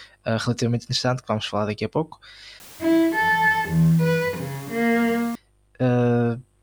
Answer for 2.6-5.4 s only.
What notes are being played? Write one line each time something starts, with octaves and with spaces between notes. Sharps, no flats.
E4
A4
E2
B4
C#3
A#3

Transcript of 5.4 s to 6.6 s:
Uh,